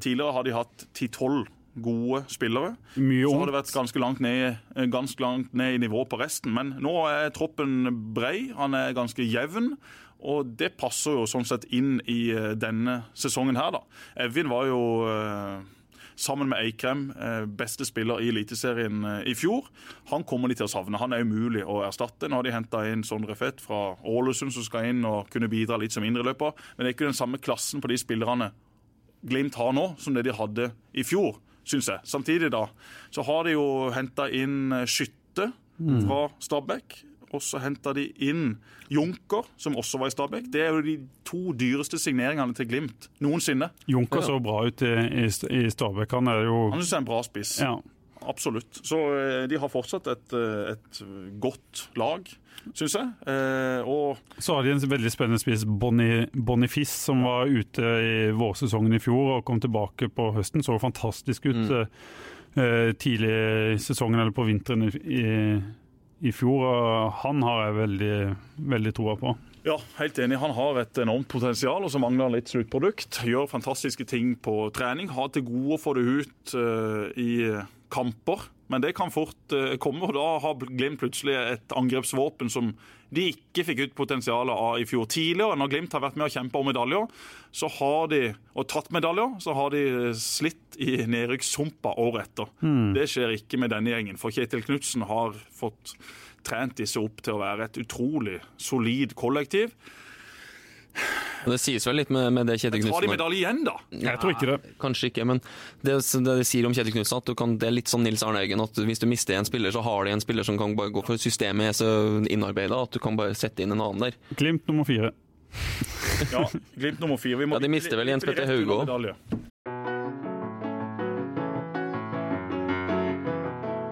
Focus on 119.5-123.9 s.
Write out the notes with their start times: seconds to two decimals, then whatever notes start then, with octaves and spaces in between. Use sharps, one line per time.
119.66 B2
119.84 B3 F#4
120.04 C#3
120.23 F#3 A3
120.42 A2
120.61 A3 C#4
120.80 A2
120.99 F#3 B3 F#4
121.17 C#3
121.36 E3 A3 C#4
121.55 E3
121.74 C#4 F#4
121.93 A2
122.12 E3 C#4 E4
122.31 F#2
122.50 F#3 C#4
122.69 F#2
122.87 F#3 A3 E4
123.07 C#3
123.25 E3 B3
123.44 B2
123.63 A3 E4